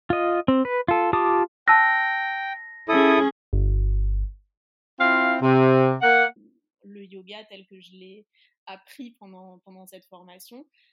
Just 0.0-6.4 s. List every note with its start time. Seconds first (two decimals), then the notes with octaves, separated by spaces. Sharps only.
0.10 F4 D#5
0.48 C4
0.65 B4
0.88 F4 A4
1.13 F4 G4 A5 D6 D#6
1.68 G5 A5 E6 F#6 A#6
2.89 C#4 E4 G#4 A4 D#6
3.53 G1
5.00 C4 E4 F4 F5
5.40 C3
6.02 A#3 F#5